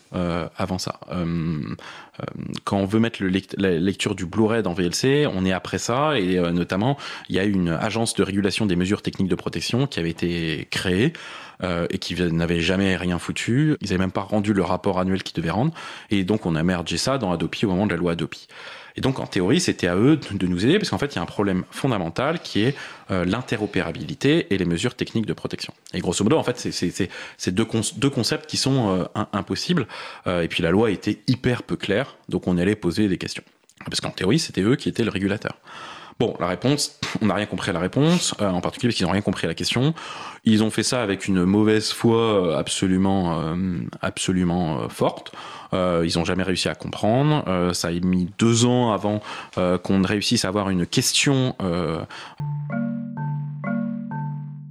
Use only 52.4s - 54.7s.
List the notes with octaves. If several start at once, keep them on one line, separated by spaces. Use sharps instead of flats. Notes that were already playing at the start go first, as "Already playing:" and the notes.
Already playing: D3
G3 A#3
D3
G3 A#3
D3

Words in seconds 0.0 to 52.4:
euh, avant ça. Euh, euh, quand on veut mettre le la lecture du Blu-ray dans VLC, on est après ça, et notamment, il y a une agence de régulation des mesures techniques de protection qui avait été créée et qui n'avait jamais rien foutu. Ils n'avaient même pas rendu le rapport annuel qu'ils devaient rendre, et donc on a mergé ça dans Adopi au moment de la loi Adopi. Et donc, en théorie, c'était à eux de nous aider, parce qu'en fait, il y a un problème fondamental qui est euh, l'interopérabilité et les mesures techniques de protection. Et grosso modo, en fait, c'est deux, deux concepts qui sont euh, impossibles. Euh, et puis, la loi était hyper peu claire, donc on allait poser des questions. Parce qu'en théorie, c'était eux qui étaient le régulateur. Bon, la réponse, on n'a rien compris à la réponse, en particulier parce qu'ils n'ont rien compris à la question. Ils ont fait ça avec une mauvaise foi absolument, absolument forte. Euh, ils n'ont jamais réussi à comprendre. Euh, ça a mis deux ans avant euh, qu'on réussisse à avoir une question